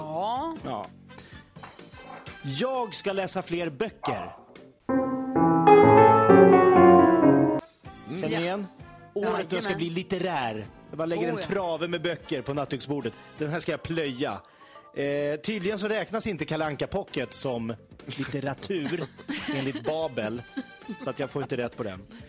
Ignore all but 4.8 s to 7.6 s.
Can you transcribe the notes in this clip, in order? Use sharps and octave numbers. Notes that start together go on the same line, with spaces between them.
C4
E3
G#4
A2
A4
F#3 G4
F#4
F#2 F4
E4
C#3 D#4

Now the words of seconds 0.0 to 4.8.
Ja. Ja. Jag ska läsa fler böcker.